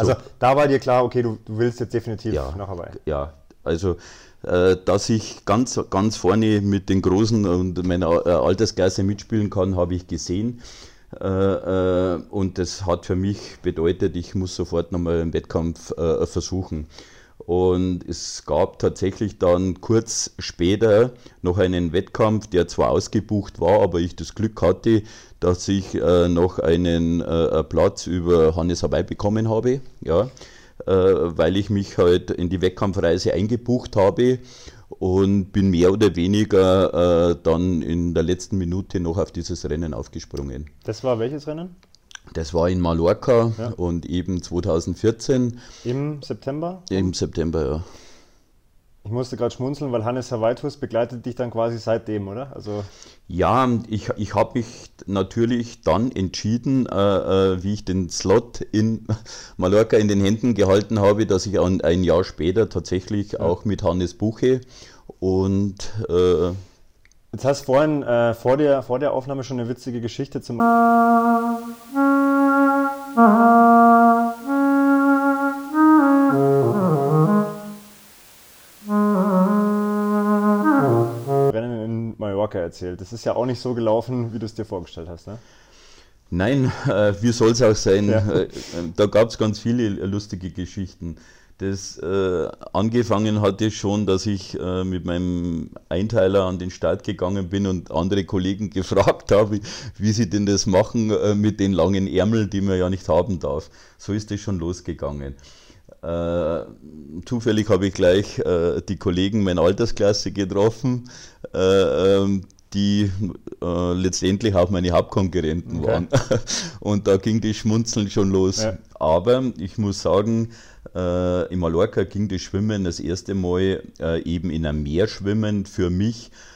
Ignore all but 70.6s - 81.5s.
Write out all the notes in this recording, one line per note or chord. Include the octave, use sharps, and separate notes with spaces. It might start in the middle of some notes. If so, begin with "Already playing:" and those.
Already playing: A#3
C#4
A#3
G#3
A#3
C#4
D#4
C#4
C#3
A#2
G#3
F#3
D#3
C#3
D#3
G#3
G#3
F#3
G#3
F#3
G#3
D#4
C#4
C#3
A#2
C#3